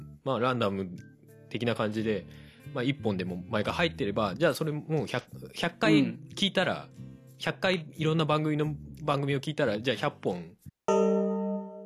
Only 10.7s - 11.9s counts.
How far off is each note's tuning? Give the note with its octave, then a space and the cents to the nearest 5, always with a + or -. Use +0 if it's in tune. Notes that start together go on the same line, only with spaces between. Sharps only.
G3 +0 A4 +35 D#5 +0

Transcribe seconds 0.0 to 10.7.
まあランダム的な感じで、まあ一本でも毎回入ってれば、じゃあそれもう 100, 100回うん。聞いたら、100回いろんな番組の番組を聞いたら、じゃあ100本